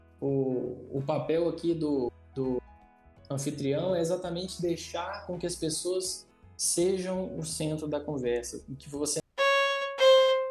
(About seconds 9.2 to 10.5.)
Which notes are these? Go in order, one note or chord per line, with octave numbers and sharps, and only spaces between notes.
C#5
C5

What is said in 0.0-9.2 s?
O, o papel aqui do, do anfitrião é exatamente deixar com que as pessoas sejam o centro da conversa, que você